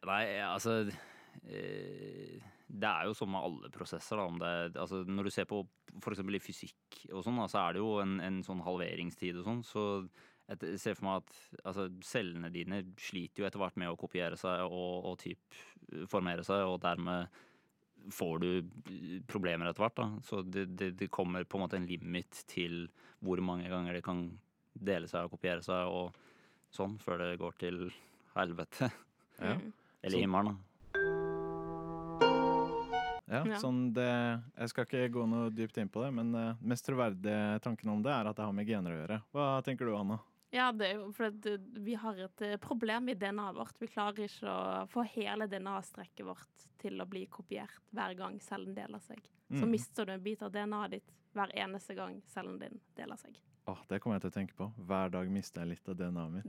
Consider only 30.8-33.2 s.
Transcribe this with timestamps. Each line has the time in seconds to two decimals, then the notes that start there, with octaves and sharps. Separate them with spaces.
30.95 E3 G4
32.21 C4 A#4
32.93 F#5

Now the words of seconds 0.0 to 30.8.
Nei, altså eh, Det er jo sånn med alle prosesser. Da, om det, altså, når du ser på f.eks. i fysikk og sånn, så er det jo en, en sånn halveringstid og sånn. Så jeg ser for meg at altså, cellene dine sliter jo etter hvert med å kopiere seg og, og typ formere seg, og dermed får du problemer etter hvert. Da. Så det, det, det kommer på en måte en limit til hvor mange ganger det kan dele seg og kopiere seg og sånn, før det går til helvete. Ja. Eller himmelen, da.